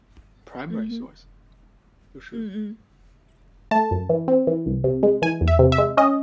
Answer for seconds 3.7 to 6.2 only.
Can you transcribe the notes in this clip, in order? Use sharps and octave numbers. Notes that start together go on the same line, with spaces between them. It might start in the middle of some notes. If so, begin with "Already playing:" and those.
A3 A5
F#2
E3
C4
E3
C2
C3
G#3
E3 G#5
E2
E5
C3
E5
G#3
C#4 D#5